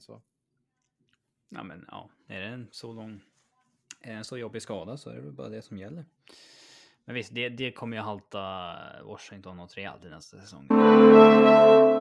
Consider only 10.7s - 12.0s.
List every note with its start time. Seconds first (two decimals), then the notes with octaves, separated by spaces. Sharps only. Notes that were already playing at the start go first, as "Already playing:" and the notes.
Already playing: D3 A3 C4
10.80 B4
11.12 E5
11.43 E5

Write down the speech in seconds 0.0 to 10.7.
så. Ja, men ja, är det en så lång... Är det en så jobbig skada så är det väl bara det som gäller. Men visst, det, det kommer ju halta Washington något rejält i nästa säsong